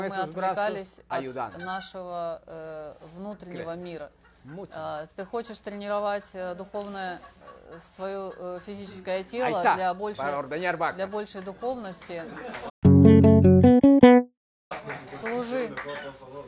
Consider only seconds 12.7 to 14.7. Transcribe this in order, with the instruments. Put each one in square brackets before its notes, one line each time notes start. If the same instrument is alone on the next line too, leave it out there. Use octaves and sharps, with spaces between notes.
[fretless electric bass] F#2 C#3
A3
A3
F#3
B3
C#4
B3